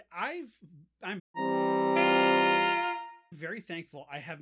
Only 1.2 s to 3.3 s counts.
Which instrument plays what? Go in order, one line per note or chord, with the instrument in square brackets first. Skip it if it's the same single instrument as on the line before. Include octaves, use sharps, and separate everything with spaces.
[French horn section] E3 G3 C4 [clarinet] A#5
[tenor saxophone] F4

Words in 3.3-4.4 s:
very thankful. I have